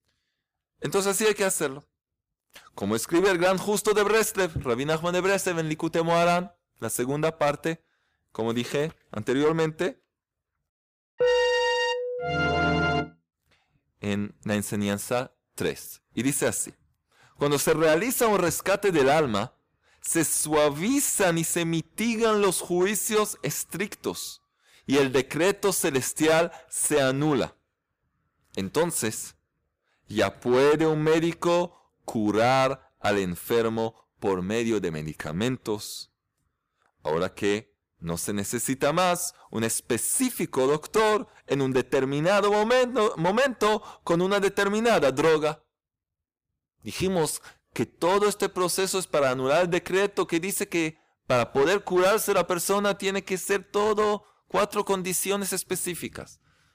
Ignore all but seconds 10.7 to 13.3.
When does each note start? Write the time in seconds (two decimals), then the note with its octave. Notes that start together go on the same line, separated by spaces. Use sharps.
11.20 B4 A#5
12.21 E2 D3 F5